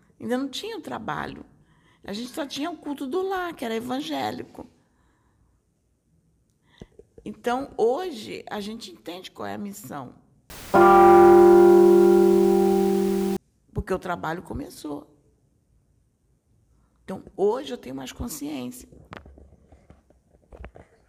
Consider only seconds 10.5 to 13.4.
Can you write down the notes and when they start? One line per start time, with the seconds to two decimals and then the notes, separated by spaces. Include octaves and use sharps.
10.74 G3 F4